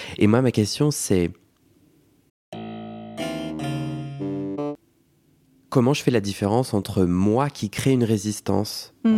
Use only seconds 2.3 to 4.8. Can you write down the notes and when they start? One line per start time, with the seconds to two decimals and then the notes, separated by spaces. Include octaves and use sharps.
2.53 A1
3.18 D#2 E3 C4 F4
3.59 C#3 F4
4.20 G2
4.57 D3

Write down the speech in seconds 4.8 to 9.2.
comment je fais la différence entre moi qui crée une résistance mm.